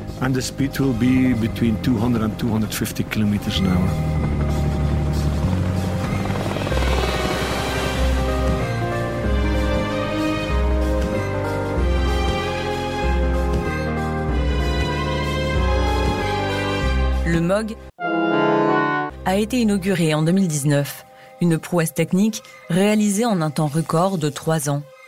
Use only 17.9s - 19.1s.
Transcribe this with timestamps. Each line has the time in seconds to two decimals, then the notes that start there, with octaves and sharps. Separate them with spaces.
18.00 E3 F3 G#3 F5
18.32 D3
18.68 F#4